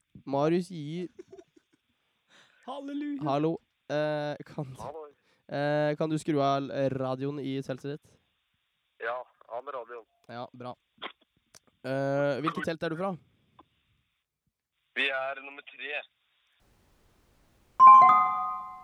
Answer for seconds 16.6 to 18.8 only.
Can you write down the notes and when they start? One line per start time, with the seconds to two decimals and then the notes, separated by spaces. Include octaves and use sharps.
17.80 C6
17.87 G#5
17.94 C#6
18.02 F#5
18.09 D#6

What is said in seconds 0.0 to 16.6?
Marius gir Halleluja! Hallo. Eh, kan, eh, kan du skru av radioen i teltet ditt? Ja, av med radioen. Ja, bra. Eh, hvilket telt er du fra? Vi er nummer tre.